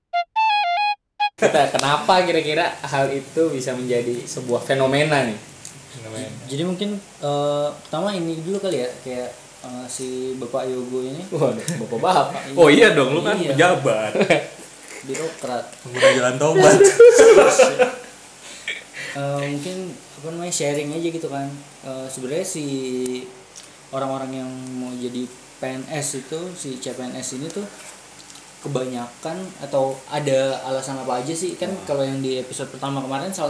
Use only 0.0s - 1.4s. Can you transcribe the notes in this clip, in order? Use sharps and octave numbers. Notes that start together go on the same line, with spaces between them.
F5
A5
G#5
F5
G#5
G#5